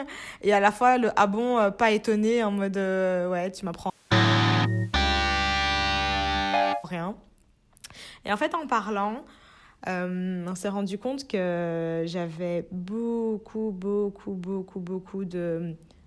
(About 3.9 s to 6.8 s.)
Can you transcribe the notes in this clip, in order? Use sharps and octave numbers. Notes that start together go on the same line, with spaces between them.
E2 A2 D3 F#3 A#6
C#2 D4 G4
D5 F5 G#5